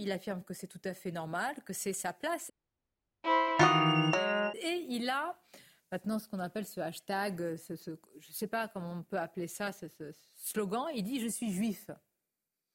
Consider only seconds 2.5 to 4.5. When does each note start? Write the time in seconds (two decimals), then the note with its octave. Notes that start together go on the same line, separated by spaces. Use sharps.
3.24 E4 C5
3.59 D#3 E3 F4 F#4 F#5 D#6 F7
4.13 F#3 G#3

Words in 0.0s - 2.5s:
Il affirme que c'est tout à fait normal, que c'est sa place.